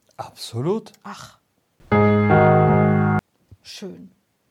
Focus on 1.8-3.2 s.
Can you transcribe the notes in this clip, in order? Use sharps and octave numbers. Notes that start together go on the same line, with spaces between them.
G#2 G#4
D#3 F#4
G#2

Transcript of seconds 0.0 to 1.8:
Absolut. Ach,